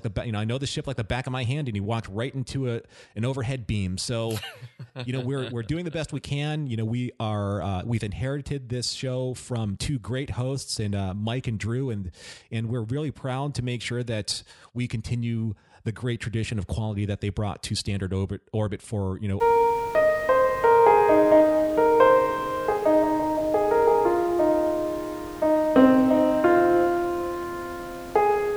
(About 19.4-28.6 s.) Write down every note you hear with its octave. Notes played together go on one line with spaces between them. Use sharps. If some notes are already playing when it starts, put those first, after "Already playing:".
Already playing: A#4
D#5
C5
A#4
G#4
D#4
D#4
A#4
C5
G#4
D#4
D#4
D#4
D#4
G#4
A#4
G#4
F4
D#4
D#4
C4
D#4
F4
G#4